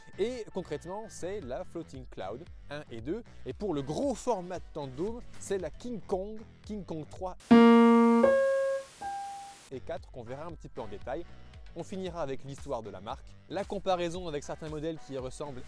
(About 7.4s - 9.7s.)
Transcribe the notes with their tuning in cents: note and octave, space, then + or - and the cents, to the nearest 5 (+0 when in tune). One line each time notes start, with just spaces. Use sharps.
A#3 -5
C#5 -40
G5 +25